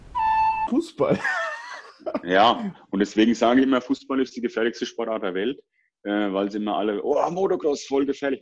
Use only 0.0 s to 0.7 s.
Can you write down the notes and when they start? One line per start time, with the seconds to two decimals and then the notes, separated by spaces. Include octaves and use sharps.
0.15 B5
0.19 A5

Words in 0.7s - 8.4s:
Fußball. ja, und deswegen sage ich immer, Fußball ist die gefährlichste Sportart der Welt, äh, weil sie immer alle, oh, Motocross, voll gefährlich.